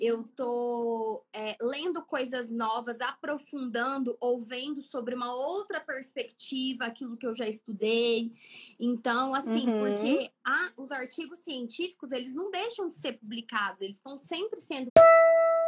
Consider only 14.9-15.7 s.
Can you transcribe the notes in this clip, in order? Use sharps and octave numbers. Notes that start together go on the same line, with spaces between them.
E5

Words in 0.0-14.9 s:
eu tô é, lendo coisas novas, aprofundando ou vendo sobre uma outra perspectiva aquilo que eu já estudei. Então, assim, uhum. porque a, os artigos científicos, eles não deixam de ser publicados, eles estão sempre sendo